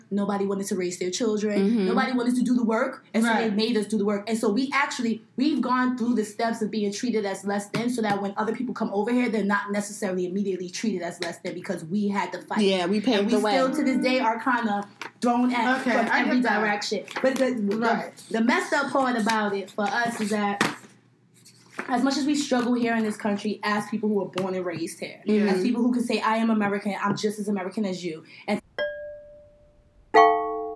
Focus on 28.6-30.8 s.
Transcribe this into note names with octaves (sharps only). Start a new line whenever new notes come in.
D5
D#4 A4 F5 G5 C#6